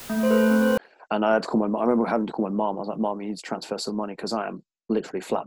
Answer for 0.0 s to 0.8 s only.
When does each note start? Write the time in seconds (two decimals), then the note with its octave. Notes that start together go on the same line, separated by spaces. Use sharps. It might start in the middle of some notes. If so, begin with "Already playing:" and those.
0.10 A3
0.23 C5
0.30 A4 B4
0.50 C4
0.62 C5